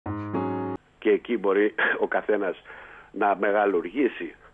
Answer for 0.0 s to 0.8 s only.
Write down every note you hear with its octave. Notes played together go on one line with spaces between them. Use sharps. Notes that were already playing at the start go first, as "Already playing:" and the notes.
G#2
F#3 C#4 G#4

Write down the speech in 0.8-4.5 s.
και εκεί μπορεί ο καθένας να μεγαλουργήσει